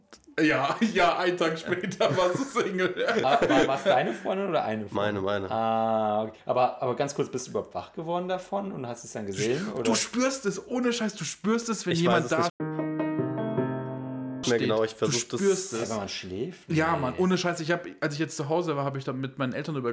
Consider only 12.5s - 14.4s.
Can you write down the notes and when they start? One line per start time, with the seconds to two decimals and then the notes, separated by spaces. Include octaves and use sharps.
12.60 D#3
12.79 D#4
12.99 D#4
13.18 C3
13.38 A3
13.57 C3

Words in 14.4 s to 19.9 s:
mehr steht. genau, ich du versuch das- spürst Ja, es. wenn man schläft? Ja, Nee. Mann, ohne Scheiß. Ich habe, als ich jetzt zu Hause war, habe ich dann mit meinen Eltern darüber